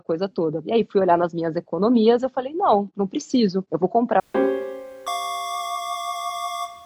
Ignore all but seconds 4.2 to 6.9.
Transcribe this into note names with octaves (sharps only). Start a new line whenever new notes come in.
C#4 G4 C5
F5 C#6 D6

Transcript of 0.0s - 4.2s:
coisa toda. E aí fui olhar nas minhas economias, eu falei: não, não preciso, eu vou comprar